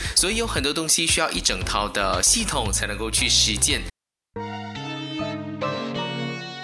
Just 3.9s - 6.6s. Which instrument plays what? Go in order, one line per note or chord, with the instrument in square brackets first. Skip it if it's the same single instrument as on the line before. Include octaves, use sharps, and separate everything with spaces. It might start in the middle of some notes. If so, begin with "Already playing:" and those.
[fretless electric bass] G#2 [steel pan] A#4 [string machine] F5 F#5 A#5
[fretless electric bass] C#3 [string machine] D#4 [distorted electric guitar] A4
[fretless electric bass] G#2 D3 [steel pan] D#5 E5 D#6
[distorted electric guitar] F#2 E5 [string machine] C#3 A#3 [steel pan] C5 D5 E6
[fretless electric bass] F3 [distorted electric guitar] F#4 [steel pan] D5 A#5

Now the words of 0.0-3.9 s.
所以有很多东西需要一整套的系统才能够去实践。